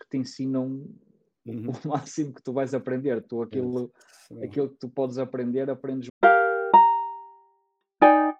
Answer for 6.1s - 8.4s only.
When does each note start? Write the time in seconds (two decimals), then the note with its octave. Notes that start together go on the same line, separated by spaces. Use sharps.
6.23 G4 A#4 F5
6.74 A#5
8.01 D#4 D5 G5 G#5